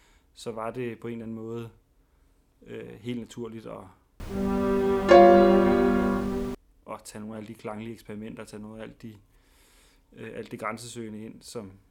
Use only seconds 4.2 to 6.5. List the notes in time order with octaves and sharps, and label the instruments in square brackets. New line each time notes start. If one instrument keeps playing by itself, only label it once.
[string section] G3 B3
[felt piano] F4 C#5 F5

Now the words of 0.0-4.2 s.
så var det på en eller anden måde øh, helt naturligt at,